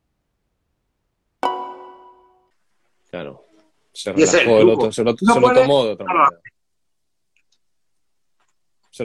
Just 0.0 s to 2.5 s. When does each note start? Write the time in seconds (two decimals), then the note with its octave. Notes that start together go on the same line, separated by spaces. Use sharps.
1.43 F#4 B5